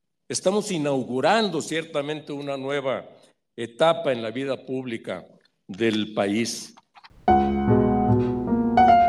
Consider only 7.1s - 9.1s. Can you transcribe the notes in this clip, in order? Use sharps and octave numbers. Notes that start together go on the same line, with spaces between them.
C#2 F#5
B2 G#3
B2
A#3
F#5
F5